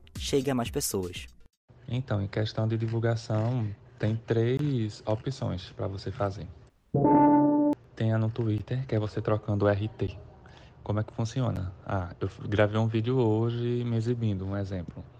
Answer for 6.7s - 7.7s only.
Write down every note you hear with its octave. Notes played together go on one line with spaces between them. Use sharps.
C#3
D4
D4